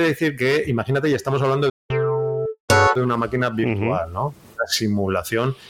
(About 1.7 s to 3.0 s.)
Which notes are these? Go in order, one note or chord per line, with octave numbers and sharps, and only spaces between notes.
C3 A4
G2 F#4 G#4 A4 B4 C#5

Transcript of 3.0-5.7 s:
de una máquina virtual, ¿no? Simulación,